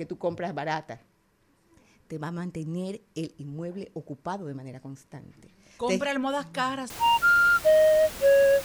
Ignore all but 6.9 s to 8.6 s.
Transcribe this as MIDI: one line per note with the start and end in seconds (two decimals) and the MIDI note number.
7.00 7.16 82
7.22 7.56 89
7.64 8.05 75
8.21 8.56 73